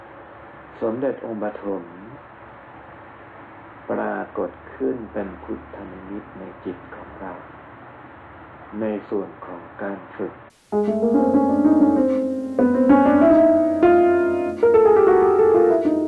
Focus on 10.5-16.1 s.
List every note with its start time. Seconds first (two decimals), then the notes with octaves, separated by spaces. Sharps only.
10.72 G#3
10.87 A3
11.02 A#3
11.14 C#4
11.18 C4
11.34 C#4
11.49 D4
11.64 D#4
11.80 C#4
11.96 C4
12.59 B3
12.74 C4
12.89 C#4
13.05 D4
13.21 E4
13.29 D#4
13.37 E4
13.83 F4
14.63 A#4
14.74 A4
14.85 G#4
14.96 G4
15.07 F#4
15.22 G4
15.39 A4
15.54 F4
15.70 E4
15.85 D#4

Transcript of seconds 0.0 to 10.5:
สมเด็จองค์บฐมปรากฏขึ้นเป็นพุทธนิมิตในจิตของเราในส่วนของการฝึก